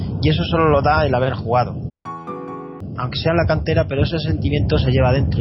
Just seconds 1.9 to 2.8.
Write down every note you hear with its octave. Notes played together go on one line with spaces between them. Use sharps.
E2 C#6
C#3 F#3 B3 D6
E2 C#6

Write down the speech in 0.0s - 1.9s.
Y eso solo lo da el haber jugado.